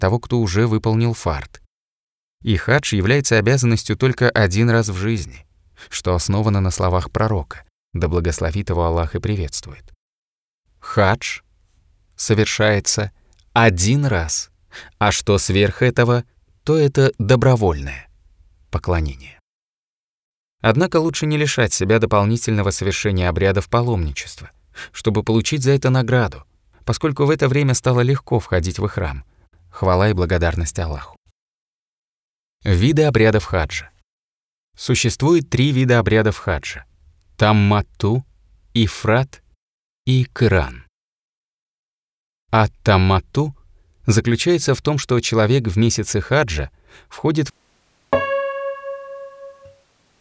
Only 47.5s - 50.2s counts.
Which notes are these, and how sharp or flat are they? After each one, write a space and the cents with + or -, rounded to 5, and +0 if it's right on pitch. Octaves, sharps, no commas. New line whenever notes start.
C#5 -10